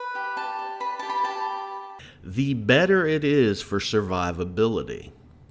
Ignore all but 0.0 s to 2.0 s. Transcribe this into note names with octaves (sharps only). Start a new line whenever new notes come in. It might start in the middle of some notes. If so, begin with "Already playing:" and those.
Already playing: B4
G4
G4 A5
D5
B4 B5
G4 A5
B5
G4 A5